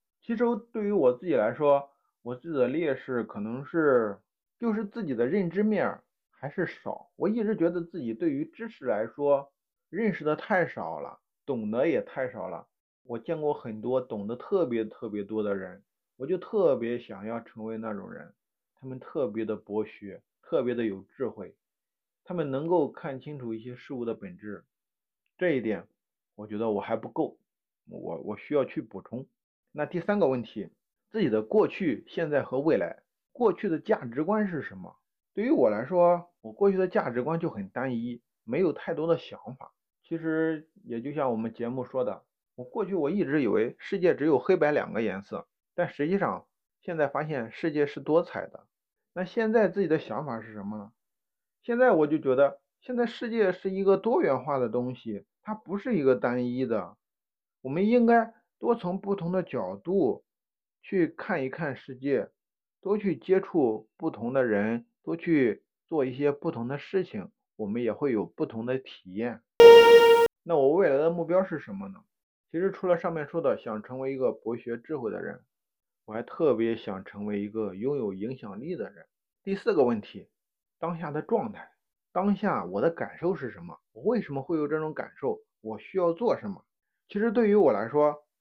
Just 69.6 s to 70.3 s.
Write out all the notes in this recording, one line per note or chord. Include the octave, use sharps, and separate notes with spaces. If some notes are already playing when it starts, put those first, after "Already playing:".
Already playing: A#4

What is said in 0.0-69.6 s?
其实对于我自己来说，我自己的劣势可能是就是自己的认知面还是少。我一直觉得自己对于知识来说认识的太少了。懂得也太少了。我见过很多懂得特别特别多的人，我就特别想要成为那种人。他们特别的博学，特别的有智慧，他们能够看清楚一些事物的本质。这一点，我觉得我还不够，我我需要去补充。那第三个问题，自己的过去、现在和未来，过去的价值观是什么？对于我来说，我过去的价值观就很单一，没有太多的想法。其实也就像我们节目说的，我过去我一直以为世界只有黑白两个颜色，但实际上现在发现世界是多彩的。那现在自己的想法是什么呢？现在我就觉得，现在世界是一个多元化的东西，它不是一个单一的。我们应该多从不同的角度去看一看世界，多去接触不同的人，多去做一些不同的事情，我们也会有不同的体验。